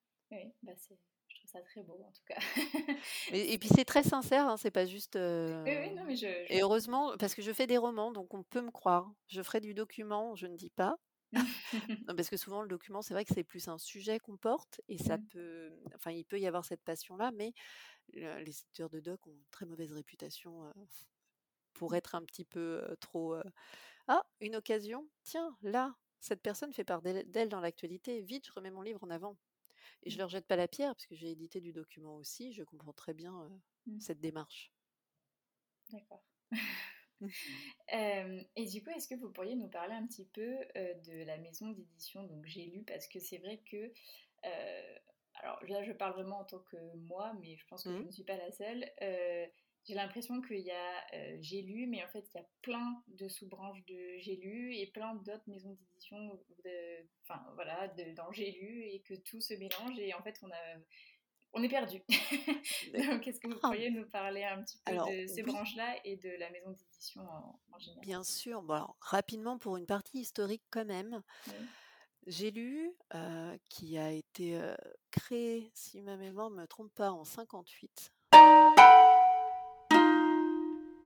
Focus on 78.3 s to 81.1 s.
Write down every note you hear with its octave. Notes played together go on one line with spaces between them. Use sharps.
D#4 D5 A#5
A4 F#5 G5 B5
D#4 F4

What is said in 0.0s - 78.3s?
Oui, bah, c'est je trouve ça très beau en tout cas. Et puis C'est très sincère, hein, c'est pas juste, oui, oui, heu non, mais je je et heureusement parce que je fais des romans, donc on peut me croire. Je ferai du document, je ne dis pas. Parce que souvent le document, c'est vrai que c'est plus un sujet qu'on porte et ça Mmh. peut enfin, il peut y avoir cette passion-là, mais le les éditeurs de doc ont une très mauvaise réputation, pour être un petit peu, trop, «Ah, une occasion? Tiens, là, cette personne fait part d'elle dans l'actualité. Vite, je remets mon livre en avant» et je Mmh. leur jette pas la pierre parce que j'ai édité du document aussi, je comprends très bien, Mmh. cette démarche. D'accord. Hem et du coup, est-ce que vous pourriez nous parler un petit peu, heu, de la maison d'édition donc J'ai lu? Parce que c'est vrai que, heu, alors là, je parle vraiment en tant que moi, mais je pense que je Mmh. ne suis pas la seule. J'ai l'impression qu'il y a, J'ai lu, mais en fait, il y a plein de sous-branches de J'ai lu et plein d'autres maisons d'édition de enfin voilà, de dans J'ai lu et que tout se mélange et en fait, on a on est perdu. Donc, est-ce que vous ah! pourriez nous parler un petit peu Alors de ces oui, branches-là et de la maison d'édition en, en général? bien sûr. Bon alors rapidement pour une partie historique quand même, Oui. j'ai lu, heu, qui a été, heu, créé, si ma mémoire ne me trompe pas, en 58,